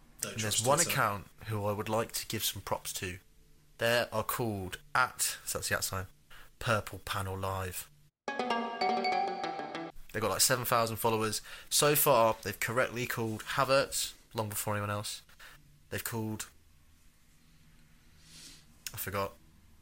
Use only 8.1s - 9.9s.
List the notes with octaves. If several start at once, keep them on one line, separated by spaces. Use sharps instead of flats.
C#4
B3
A#3 A#5
G3 F#5
A#3
G3
F#5
F#3 G5
F#3
E3
D3
E3